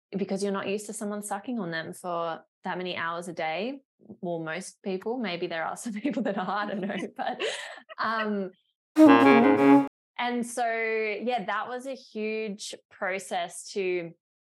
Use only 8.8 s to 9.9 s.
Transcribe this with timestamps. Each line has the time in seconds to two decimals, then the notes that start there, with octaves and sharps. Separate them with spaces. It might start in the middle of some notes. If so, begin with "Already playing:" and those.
8.97 D#4
9.07 A#2 C#4
9.20 C#3 C#4
9.32 A#3
9.41 G#2 C#4
9.56 C#3 C#4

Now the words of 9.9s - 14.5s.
and so yeah, that was a huge process to